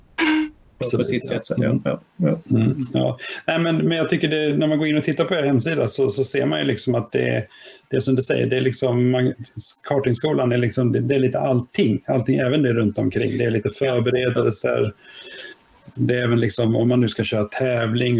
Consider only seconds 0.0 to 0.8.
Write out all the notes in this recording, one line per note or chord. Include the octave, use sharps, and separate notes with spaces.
E4
D#4